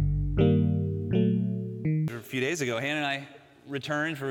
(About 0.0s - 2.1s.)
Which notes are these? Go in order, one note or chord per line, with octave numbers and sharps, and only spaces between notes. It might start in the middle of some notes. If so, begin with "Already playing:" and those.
Already playing: G#1 G2 D3
G2 D#3 G3 A#3
A#2 F#3 A3
D#3